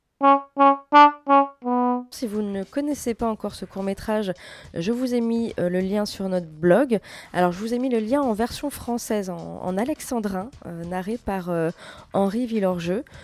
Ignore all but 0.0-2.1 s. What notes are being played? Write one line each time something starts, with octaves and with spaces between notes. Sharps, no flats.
C#4
C#4
D4
C#4
B3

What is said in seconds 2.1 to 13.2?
Si vous ne connaissez pas encore ce court métrage, je vous ai mis le lien sur notre blog. Alors, je vous ai mis le lien en version française, en, alexandrin, narré par Henri Villorgeux,